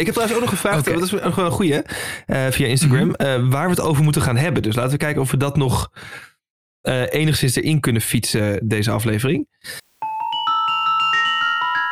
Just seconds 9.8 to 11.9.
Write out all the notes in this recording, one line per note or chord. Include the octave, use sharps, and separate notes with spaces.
A5
A#5
F#7
E6
F7
E6
F7
A#6
F#7
F6
B5
G#6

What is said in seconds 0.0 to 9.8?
Ik heb trouwens ook nog gevraagd, dat is gewoon een goeie, eh, via Instagram, eh, waar we het over moeten gaan hebben. Dus laten we kijken of we dat nog eh, enigszins erin kunnen fietsen, deze aflevering.